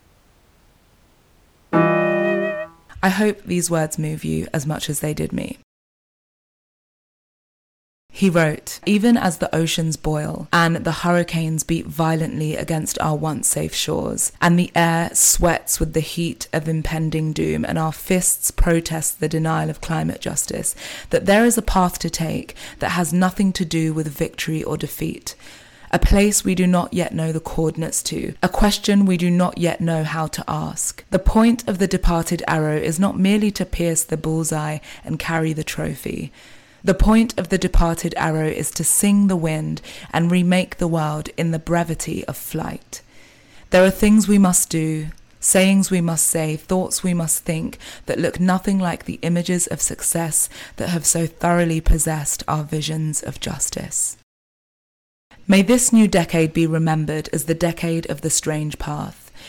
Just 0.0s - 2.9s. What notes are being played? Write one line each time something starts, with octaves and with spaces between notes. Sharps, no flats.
E3 G3 F4 D#5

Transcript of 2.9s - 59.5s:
I hope these words move you as much as they did me. He wrote, Even as the oceans boil and the hurricanes beat violently against our once safe shores, and the air sweats with the heat of impending doom, and our fists protest the denial of climate justice, that there is a path to take that has nothing to do with victory or defeat a place we do not yet know the coordinates to, a question we do not yet know how to ask. The point of the departed arrow is not merely to pierce the bullseye and carry the trophy. The point of the departed arrow is to sing the wind and remake the world in the brevity of flight. There are things we must do, sayings we must say, thoughts we must think that look nothing like the images of success that have so thoroughly possessed our visions of justice. May this new decade be remembered as the decade of the strange path,